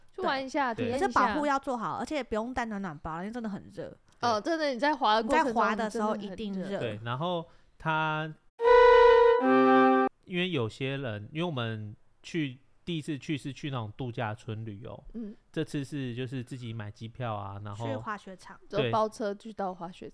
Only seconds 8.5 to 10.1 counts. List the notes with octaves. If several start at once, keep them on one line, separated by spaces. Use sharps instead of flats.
A#4 B4
C4 G4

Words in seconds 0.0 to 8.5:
去玩一下，体验一下。保护要做好，而且不用带暖暖包，因为真的很热。哦，真的，你在滑的过程中，在滑的时候一定热。对，然后他